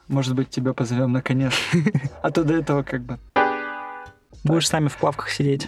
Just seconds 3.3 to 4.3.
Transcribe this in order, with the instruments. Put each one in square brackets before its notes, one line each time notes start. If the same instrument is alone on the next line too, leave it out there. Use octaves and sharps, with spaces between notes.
[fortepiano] B3 D4 G4 G#4 D5 G5